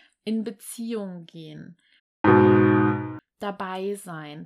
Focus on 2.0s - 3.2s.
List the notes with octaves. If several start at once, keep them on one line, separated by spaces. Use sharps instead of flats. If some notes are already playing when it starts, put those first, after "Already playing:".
G#2 B2